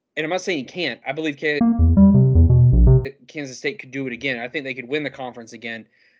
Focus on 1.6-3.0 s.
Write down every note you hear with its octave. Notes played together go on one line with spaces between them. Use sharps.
A#3
E2
G3
C3
E2
B2
A#1
C3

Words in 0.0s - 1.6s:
and I'm not saying he can't. I believe